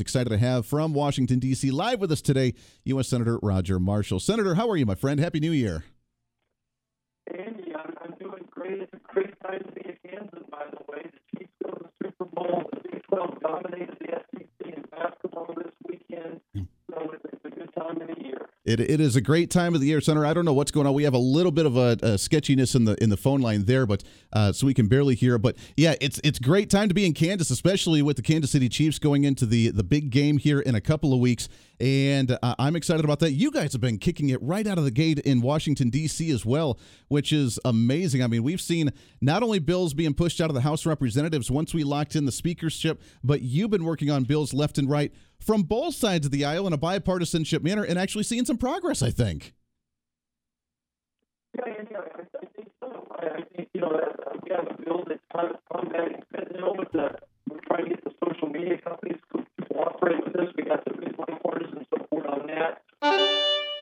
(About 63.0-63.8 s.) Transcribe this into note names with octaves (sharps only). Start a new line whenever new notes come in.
D4
G4
D5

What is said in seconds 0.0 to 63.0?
Excited to have from Washington, D.C., live with us today, U.S. Senator Roger Marshall. Senator, how are you, my friend? Happy New Year. Andy, I'm, I'm doing great. It's a great time to be in Kansas, by the way. The Chiefs go to the Super Bowl. The Big 12 dominated the SEC in basketball this weekend. Hmm. So it's, it's a good time of the year. It, it is a great time of the year, Senator. I don't know what's going on. We have a little bit of a, a sketchiness in the in the phone line there, but uh, so we can barely hear. But yeah, it's it's great time to be in Kansas, especially with the Kansas City Chiefs going into the the big game here in a couple of weeks, and uh, I'm excited about that. You guys have been kicking it right out of the gate in Washington D.C. as well, which is amazing. I mean, we've seen not only bills being pushed out of the House of Representatives once we locked in the speakership, but you've been working on bills left and right from both sides of the aisle in a bipartisanship manner and actually seeing some progress, I think. Yeah, yeah, I think so. I think, you know, uh, we have a bill that's kind of combating fentanyl, but the, we're trying to get the social media companies to cooperate with us. We got some bipartisan support on that.